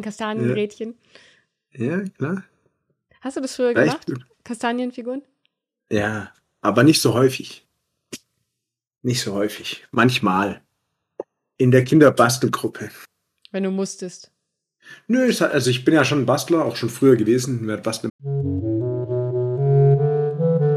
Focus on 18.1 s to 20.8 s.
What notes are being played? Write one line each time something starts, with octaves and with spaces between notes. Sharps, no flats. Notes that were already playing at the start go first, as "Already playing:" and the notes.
C#3
F#2
A2
B2
B2
B2
C#3
D3
E3
D3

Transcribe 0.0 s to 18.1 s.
Kastanienrädchen? Ja, klar. Hast du das früher Ja, echt gemacht? Kastanienfiguren? Ja, aber nicht so häufig. Nicht so häufig. Manchmal. In der Kinderbastelgruppe. Wenn du musstest. Nö, es hat- also ich bin ja schon ein Bastler, auch schon früher gewesen. Mir hat Basteln